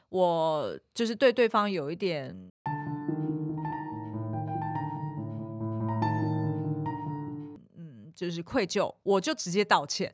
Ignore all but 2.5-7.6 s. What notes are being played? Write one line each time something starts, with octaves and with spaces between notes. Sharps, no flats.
D3 A5
D3
D#3
D#3
D#3
A#5
A5
D#3 A#5
A2
A2
D#3 G5
G5
D#3
A5
D3 A#5
D3
A2
A2
A2
A2
A#5
D#3 A5
D#3
D3
D3
D3 A#5
D3
D3